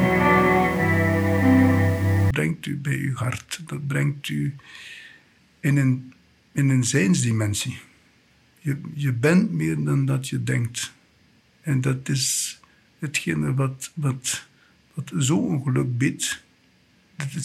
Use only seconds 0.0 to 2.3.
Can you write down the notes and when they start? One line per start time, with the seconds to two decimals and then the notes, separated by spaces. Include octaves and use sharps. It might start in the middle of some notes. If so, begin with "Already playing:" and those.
Already playing: E2 B2 F#3
0.18 D4
0.48 F#4
0.77 G2 E3 E4
1.35 C4
1.93 G2 E3